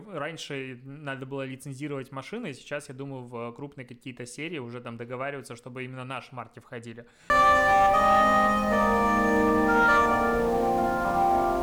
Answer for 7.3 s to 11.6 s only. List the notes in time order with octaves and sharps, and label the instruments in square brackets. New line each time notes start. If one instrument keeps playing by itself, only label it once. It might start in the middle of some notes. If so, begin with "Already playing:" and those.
Already playing: [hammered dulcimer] G3 C4 [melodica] D5
[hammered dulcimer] G4
G3
[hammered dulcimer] G#3 [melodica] D#5
[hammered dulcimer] C4
C4
[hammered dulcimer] A#3 [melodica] D5
[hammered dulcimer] G#2
D#4
G3
[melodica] A#4
[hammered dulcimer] A#3
[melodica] D5
[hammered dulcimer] D3
F3
C4
F4
G3
C3